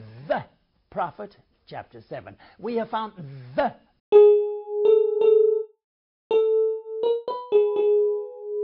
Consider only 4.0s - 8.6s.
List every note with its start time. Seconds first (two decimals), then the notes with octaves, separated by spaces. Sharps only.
4.12 G#4
4.85 A4
5.21 A4
6.31 A4
7.03 A#4
7.28 B4
7.52 G#4
7.76 G#4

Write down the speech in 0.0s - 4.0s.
the prophet? Chapter 7. We have found the